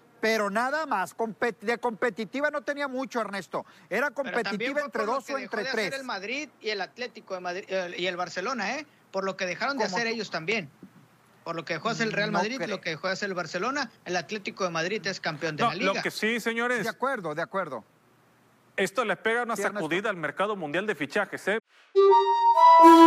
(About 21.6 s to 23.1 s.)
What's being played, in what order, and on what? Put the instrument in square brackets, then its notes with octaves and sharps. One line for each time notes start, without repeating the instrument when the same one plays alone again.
[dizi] G4
A#5
[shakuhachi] E5 [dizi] B5
[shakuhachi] E4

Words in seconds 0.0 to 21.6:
Pero nada más, de competitiva no tenía mucho, Ernesto. Era competitiva entre dos o entre de tres. el Madrid y el Atlético de Madrid, eh, y el Barcelona, ¿eh? Por lo que dejaron de hacer ellos también. Por lo que dejó hacer el Real Madrid, lo que dejó hacer el Barcelona, el Atlético de Madrid es campeón de la liga. Lo que sí, señores. De acuerdo, de acuerdo Esto le pega una sacudida al mercado mundial de fichajes, ¿eh?